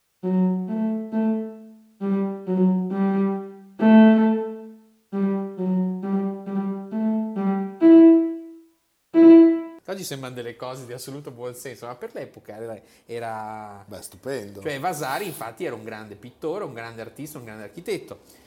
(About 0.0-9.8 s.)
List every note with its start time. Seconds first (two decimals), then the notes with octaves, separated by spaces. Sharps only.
0.23 F#3
0.68 A3
1.12 A3
2.01 G3
2.47 F#3
2.91 G3
3.80 A3
5.13 G3
5.58 F#3
6.03 G3
6.47 G3
6.92 A3
7.36 G3
7.81 E4
9.14 E4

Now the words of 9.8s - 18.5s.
Oggi sembrano delle cose di assoluto buon senso, ma per l'epoca era... era- Beh, stupendo. cioè Vasari infatti era un grande pittore, un grande artista, un grande architetto.